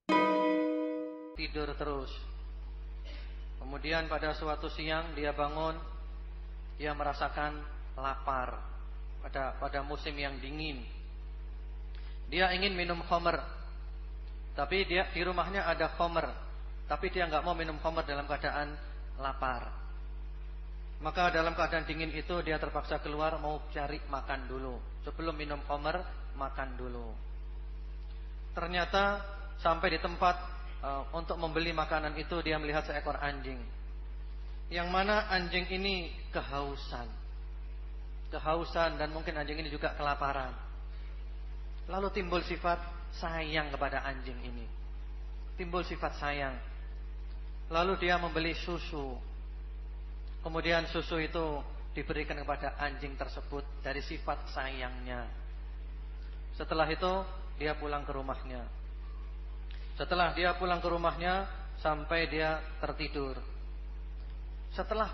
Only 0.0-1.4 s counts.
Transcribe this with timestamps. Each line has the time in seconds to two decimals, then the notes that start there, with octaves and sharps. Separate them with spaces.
0.09 D#4 B4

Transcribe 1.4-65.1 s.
tidur terus. Kemudian pada suatu siang dia bangun, dia merasakan lapar pada pada musim yang dingin. Dia ingin minum khamr. Tapi dia di rumahnya ada khamr. Tapi dia nggak mau minum khamr dalam keadaan lapar. Maka dalam keadaan dingin itu dia terpaksa keluar mau cari makan dulu. Sebelum minum khamr, makan dulu. Ternyata sampai di tempat uh, untuk membeli makanan itu dia melihat seekor anjing. Yang mana anjing ini kehausan. Kehausan dan mungkin anjing ini juga kelaparan. Lalu timbul sifat sayang kepada anjing ini. Timbul sifat sayang. Lalu dia membeli susu. Kemudian susu itu diberikan kepada anjing tersebut dari sifat sayangnya. Setelah itu dia pulang ke rumahnya. Setelah dia pulang ke rumahnya sampai dia tertidur. Setelah